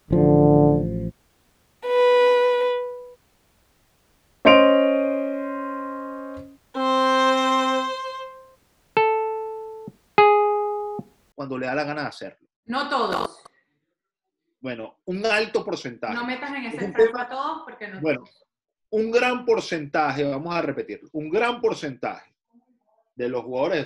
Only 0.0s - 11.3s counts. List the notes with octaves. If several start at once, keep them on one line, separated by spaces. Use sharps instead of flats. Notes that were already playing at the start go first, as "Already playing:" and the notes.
A1 D3 F3
B4
C#4 C5 D#5 C6 D7 F7
C4 C5
A4
G#4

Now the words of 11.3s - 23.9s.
cuando le da la gana de hacerlo. No todos, Bueno, un alto porcentaje. no metas en Es ese tema- a todos porque no Bueno, un gran porcentaje, vamos a repetirlo, un gran porcentaje de los jugadores de